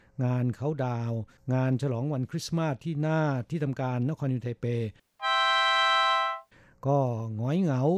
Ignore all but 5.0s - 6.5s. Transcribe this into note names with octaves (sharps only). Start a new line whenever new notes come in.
E5 G5 C6